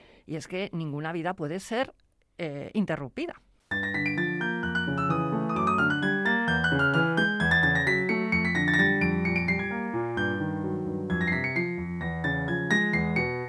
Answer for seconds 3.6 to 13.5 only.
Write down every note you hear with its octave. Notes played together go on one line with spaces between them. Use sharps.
G2 A6
A#6
D3 B6
D7
F3 A6
A#3 G6
F2 F#6
F#6
C#3
E6
E3 D#6
A3
D#6
F#2 D6
D#6
D3 F6
F#6
G3 G#6
A#3 A6
E2 G6
F#6
C#3
F6
E3 F6
G#3 G6
E2 G#6
A6
C#3 A6
A#6
F#3 B6
A3 C#7
F2 C#7
B6
D3 A#6
A6
A#6
G3 A6
F2 D7
A#2 C#7
D7
G3 C7
G#6
A#3
A#2
G2 G6
D#3
F#3
G2
F2 G#6
A#6
C7
C3 B6
C#7
F3 C7
F2
E2 A#6
C#3 A6
F3 G#6
G#3 A#6
E2 C7
B2 C#7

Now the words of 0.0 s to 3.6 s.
Y es que ninguna vida puede ser eh, interrumpida.